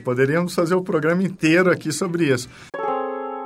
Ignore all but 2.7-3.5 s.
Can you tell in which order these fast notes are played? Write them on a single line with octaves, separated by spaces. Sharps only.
C#5 A4 G#4 C4